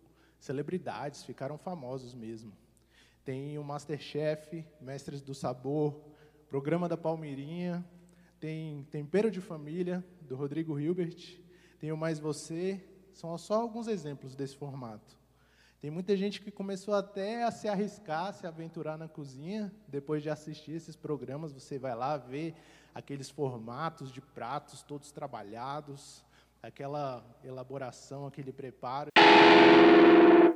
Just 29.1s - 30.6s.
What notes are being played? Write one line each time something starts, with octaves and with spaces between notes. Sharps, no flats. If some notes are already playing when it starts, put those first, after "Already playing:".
E4 F4 G#4 B4 G#5 A5